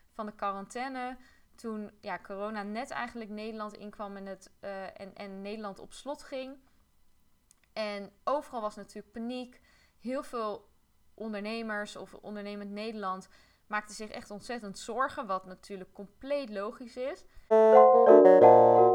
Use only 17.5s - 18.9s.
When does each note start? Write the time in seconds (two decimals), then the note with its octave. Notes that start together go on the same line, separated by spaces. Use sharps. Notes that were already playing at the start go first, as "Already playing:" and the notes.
Already playing: A3
17.73 C5 F#5 C6
17.93 A#3
18.06 A3 D4 F#4 A#4 D5
18.24 F#3
18.41 A#2 C5 D#5 F#5 A5
18.75 F#4 A#4 F#5 C6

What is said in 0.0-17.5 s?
van de quarantaine. Toen ja, corona net eigenlijk Nederland inkwam en, het, uh, en, Nederland op slot ging. En overal was natuurlijk paniek. Heel veel ondernemers of ondernemend Nederland maakten zich echt ontzettend zorgen, wat natuurlijk compleet logisch is.